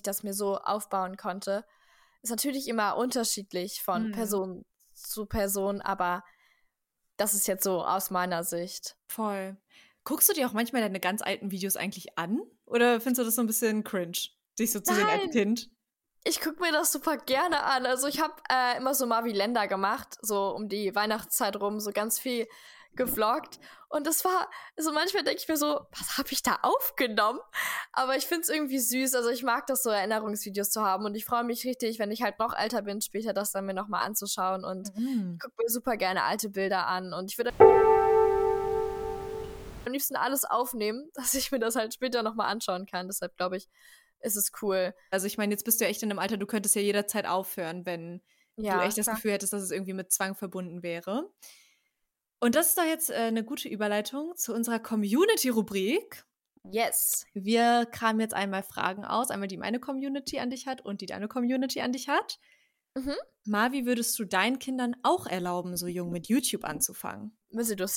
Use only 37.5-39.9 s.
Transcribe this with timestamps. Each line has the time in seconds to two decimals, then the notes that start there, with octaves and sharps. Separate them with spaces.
37.60 G4 A4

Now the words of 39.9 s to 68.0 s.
am liebsten alles aufnehmen, dass ich mir das halt später nochmal anschauen kann. Deshalb glaube ich, ist es cool. Also ich meine, jetzt bist du ja echt in einem Alter, du könntest ja jederzeit aufhören, wenn ja, du echt das klar. Gefühl hättest, dass es irgendwie mit Zwang verbunden wäre. Und das ist doch jetzt äh, eine gute Überleitung zu unserer Community-Rubrik. Yes. Wir kramen jetzt einmal Fragen aus, einmal die meine Community an dich hat und die deine Community an dich hat. Mhm. Marvi, würdest du deinen Kindern auch erlauben, so jung mit YouTube anzufangen? Wenn sie Lust